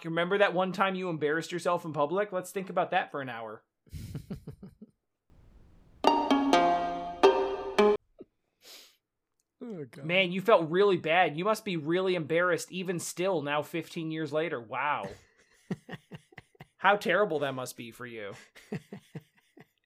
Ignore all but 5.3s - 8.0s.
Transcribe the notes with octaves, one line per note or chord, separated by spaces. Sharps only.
D4 A#5
C#4
F3
G4 C5 A#5
G#3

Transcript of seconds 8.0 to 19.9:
oh, God. Man, you felt really bad. You must be really embarrassed even still now 15 years later. Wow. How terrible that must be for you.